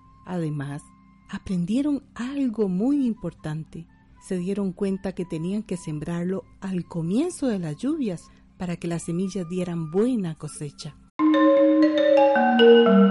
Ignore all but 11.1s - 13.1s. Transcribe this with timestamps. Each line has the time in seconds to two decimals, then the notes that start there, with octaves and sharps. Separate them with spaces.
11.19 D#4
11.34 C#5
11.57 D#4
11.82 D5
11.98 C#5
12.17 G#5
12.36 A#3
12.59 A#4
12.86 G3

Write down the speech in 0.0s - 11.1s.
Además, aprendieron algo muy importante. Se dieron cuenta que tenían que sembrarlo al comienzo de las lluvias para que las semillas dieran buena cosecha.